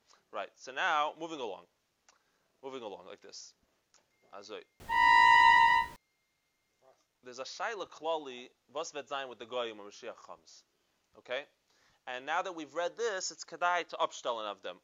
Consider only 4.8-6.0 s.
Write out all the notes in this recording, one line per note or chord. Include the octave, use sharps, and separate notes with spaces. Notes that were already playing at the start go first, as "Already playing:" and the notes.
A#5 B5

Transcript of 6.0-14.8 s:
There's a shaila klali was zayin with the goyim when Mashiach comes. Okay. And now that we've read this, it's kedai to upstellen of them.